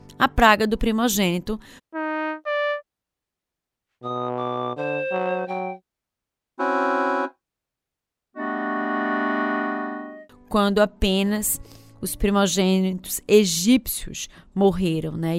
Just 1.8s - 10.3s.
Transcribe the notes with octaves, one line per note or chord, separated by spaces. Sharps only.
D#4
D5
B2 D#6
D6
D3 C5
F#3
F#3 G5
C4 C#4 E4 F#4
G3 A3 B3 D4 F#4 D#5